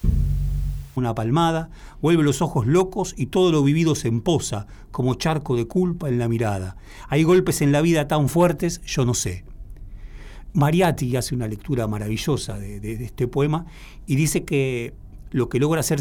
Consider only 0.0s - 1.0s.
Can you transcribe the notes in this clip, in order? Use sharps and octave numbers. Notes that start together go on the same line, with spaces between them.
F#1 D2